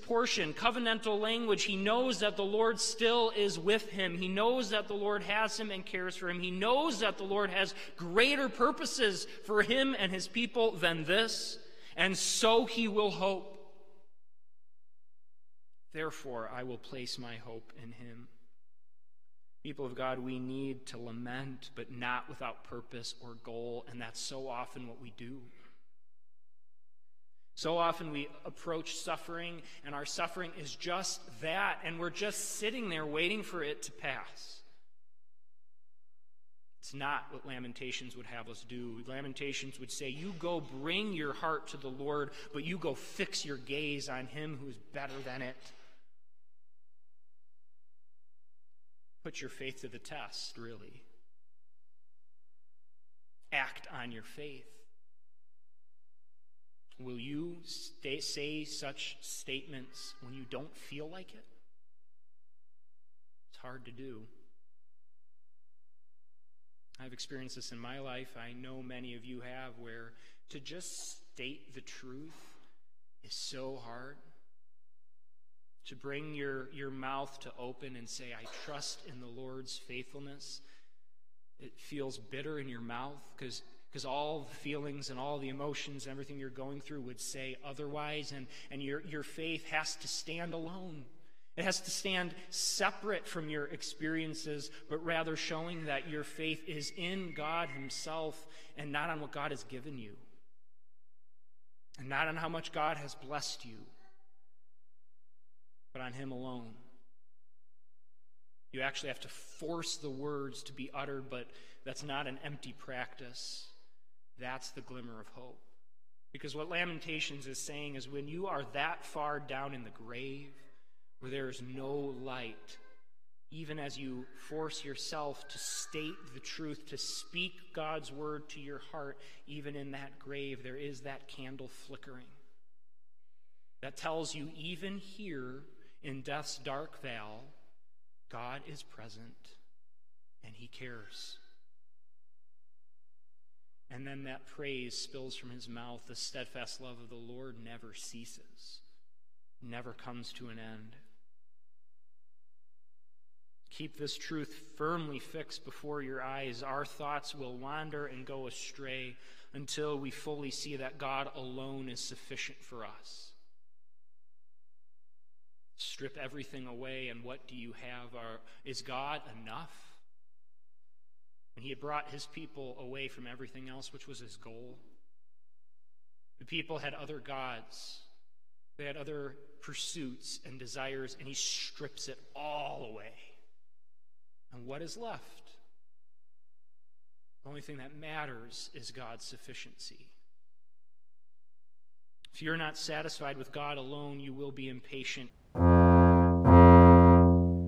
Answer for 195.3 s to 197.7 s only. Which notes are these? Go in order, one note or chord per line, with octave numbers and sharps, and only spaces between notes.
F2
F2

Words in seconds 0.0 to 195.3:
portion. Covenantal language. He knows that the Lord still is with him. He knows that the Lord has him and cares for him. He knows that the Lord has greater purposes for him and his people than this. And so he will hope. Therefore, I will place my hope in him. People of God, we need to lament, but not without purpose or goal, and that's so often what we do. So often we approach suffering, and our suffering is just that, and we're just sitting there waiting for it to pass. It's not what Lamentations would have us do. Lamentations would say, You go bring your heart to the Lord, but you go fix your gaze on Him who is better than it. Put your faith to the test, really. Act on your faith. Will you stay, say such statements when you don't feel like it? It's hard to do. I've experienced this in my life. I know many of you have, where to just state the truth is so hard. to bring your, your mouth to open and say, I trust in the Lord's faithfulness. It feels bitter in your mouth because because all the feelings and all the emotions and everything you're going through would say otherwise, and, and your, your faith has to stand alone. It has to stand separate from your experiences, but rather showing that your faith is in God Himself and not on what God has given you, and not on how much God has blessed you, but on Him alone. You actually have to force the words to be uttered, but that's not an empty practice. That's the glimmer of hope. Because what Lamentations is saying is when you are that far down in the grave where there is no light, even as you force yourself to state the truth, to speak God's word to your heart, even in that grave, there is that candle flickering. That tells you, even here in death's dark vale, God is present and he cares. And then that praise spills from his mouth. The steadfast love of the Lord never ceases, never comes to an end. Keep this truth firmly fixed before your eyes. Our thoughts will wander and go astray until we fully see that God alone is sufficient for us. Strip everything away, and what do you have? Are, is God enough? When he had brought his people away from everything else, which was his goal, the people had other gods. They had other pursuits and desires, and he strips it all away. And what is left? The only thing that matters is God's sufficiency. If you're not satisfied with God alone, you will be impatient